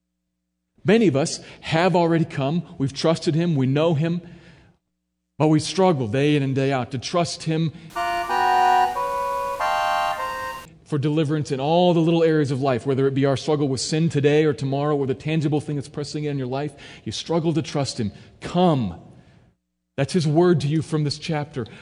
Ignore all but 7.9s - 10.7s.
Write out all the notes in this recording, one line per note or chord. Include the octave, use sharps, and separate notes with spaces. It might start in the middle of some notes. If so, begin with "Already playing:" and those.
F4 A#5 D6 F#6
B3 F#4 G5 G#5 A#5 F#6
B4 C#5
D#5 F5 G5 A5 C6 C#6
C5 A#5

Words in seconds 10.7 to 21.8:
for deliverance in all the little areas of life, whether it be our struggle with sin today or tomorrow, or the tangible thing that's pressing in your life. You struggle to trust Him. Come. That's His word to you from this chapter.